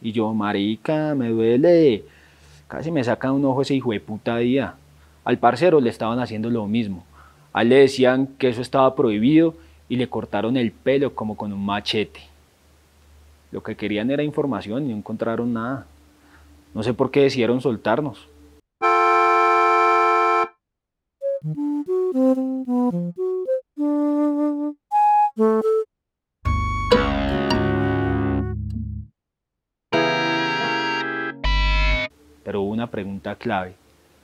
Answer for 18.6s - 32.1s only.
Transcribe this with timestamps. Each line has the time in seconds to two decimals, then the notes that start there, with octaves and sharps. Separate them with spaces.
18.82 F4 A4 G5
21.22 C#5
21.43 D#3
21.56 D4
21.87 F#4
22.13 C4
22.36 C4
22.66 B3
22.92 F3
23.17 F#4
23.47 C5
23.78 D4
24.92 G#5
25.38 A3
25.63 A4
26.45 G1 D2 C#6
26.92 C#2 B4
27.31 F#4
27.51 D2 G#2 A#5
29.93 C#3 E3 B3 E4 G4 G#4 A#4
30.60 A#3 C#4
31.44 G1 D#5 B5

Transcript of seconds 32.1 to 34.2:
pero hubo una pregunta clave.